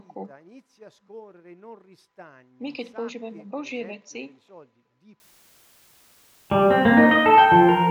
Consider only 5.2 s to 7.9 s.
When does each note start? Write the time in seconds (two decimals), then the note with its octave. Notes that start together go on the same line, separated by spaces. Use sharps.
6.51 G3
6.70 C4
6.85 A#3
6.97 D#4
7.11 D#5
7.26 A4
7.38 G5
7.52 F3
7.69 A#4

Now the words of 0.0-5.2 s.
My, keď používame Božie veci